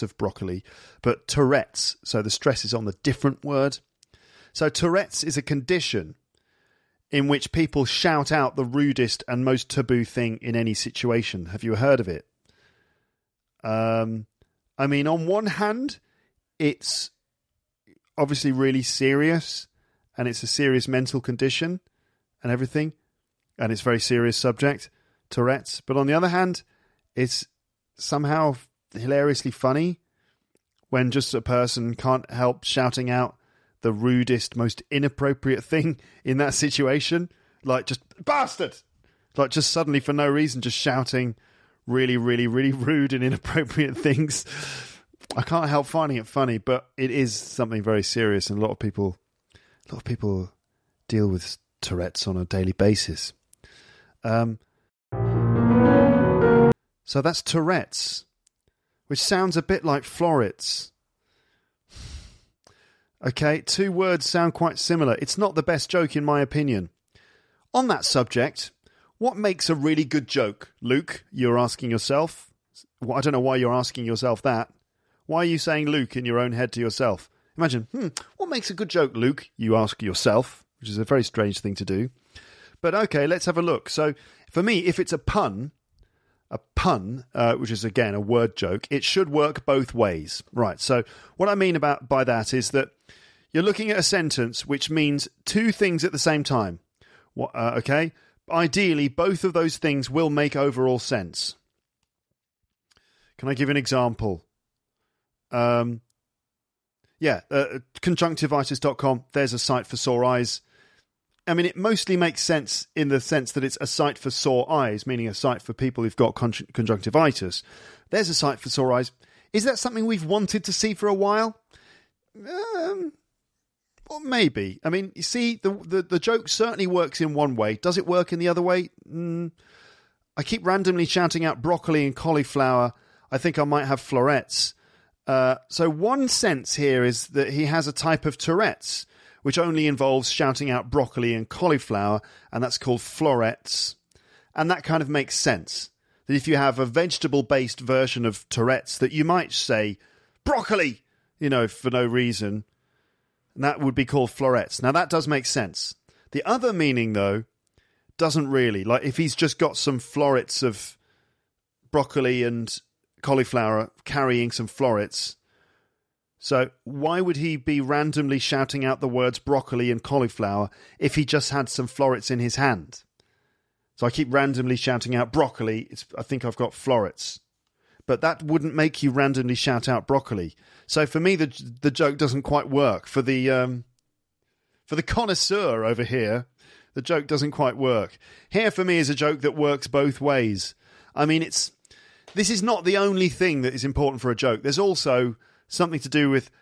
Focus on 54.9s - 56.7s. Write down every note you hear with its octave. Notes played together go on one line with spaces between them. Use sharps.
A#1 G4
A#2
E1 A#3 A#4
B3 B4
E2
C#4 C#5
E2 B3 B4
B2
C#2 A#3 A#4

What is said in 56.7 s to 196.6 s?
so that's Tourette's, which sounds a bit like florets. Okay, two words sound quite similar. It's not the best joke, in my opinion. On that subject, what makes a really good joke, Luke? You're asking yourself. Well, I don't know why you're asking yourself that. Why are you saying Luke in your own head to yourself? Imagine, hmm, what makes a good joke, Luke? You ask yourself, which is a very strange thing to do. But okay, let's have a look. So, for me, if it's a pun, a pun, uh, which is again a word joke, it should work both ways. Right. So, what I mean about by that is that you're looking at a sentence which means two things at the same time. What, uh, okay? Ideally, both of those things will make overall sense. Can I give an example? Um, yeah, uh, conjunctivitis.com. There's a site for sore eyes. I mean, it mostly makes sense in the sense that it's a site for sore eyes, meaning a site for people who've got con- conjunctivitis. There's a site for sore eyes. Is that something we've wanted to see for a while? Um, well, maybe. I mean, you see, the, the, the joke certainly works in one way. Does it work in the other way? Mm, I keep randomly shouting out broccoli and cauliflower. I think I might have florets. Uh, so one sense here is that he has a type of Tourette's, which only involves shouting out broccoli and cauliflower, and that's called florets. And that kind of makes sense. That if you have a vegetable based version of Tourette's, that you might say broccoli, you know, for no reason. And that would be called florets. Now that does make sense. The other meaning, though, doesn't really. Like if he's just got some florets of broccoli and cauliflower carrying some florets. So why would he be randomly shouting out the words broccoli and cauliflower if he just had some florets in his hand? So I keep randomly shouting out broccoli. It's, I think I've got florets. But that wouldn't make you randomly shout out broccoli. So for me, the the joke doesn't quite work. For the um, for the connoisseur over here, the joke doesn't quite work. Here for me is a joke that works both ways. I mean, it's this is not the only thing that is important for a joke. There's also something to do with